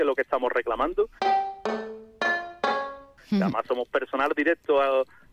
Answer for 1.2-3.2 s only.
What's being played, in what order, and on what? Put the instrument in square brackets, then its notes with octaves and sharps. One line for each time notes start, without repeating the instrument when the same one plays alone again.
[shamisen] G4
A3
F4
C#4